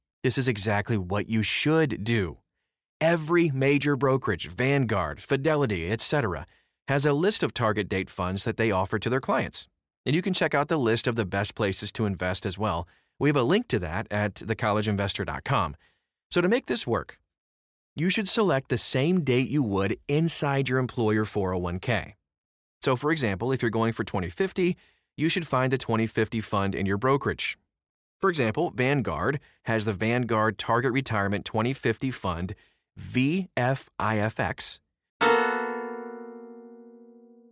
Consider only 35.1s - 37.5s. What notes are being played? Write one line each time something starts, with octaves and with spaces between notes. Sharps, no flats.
A#3 B3 F#4 A4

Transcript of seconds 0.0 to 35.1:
this is exactly what you should do. Every major brokerage, Vanguard, Fidelity, etc., has a list of target date funds that they offer to their clients. And you can check out the list of the best places to invest as well. We have a link to that at thecollegeinvestor.com. So to make this work, you should select the same date you would inside your employer 401k. So, for example, if you're going for 2050, you should find the 2050 fund in your brokerage. For example, Vanguard has the Vanguard Target Retirement 2050 Fund, VFIFX,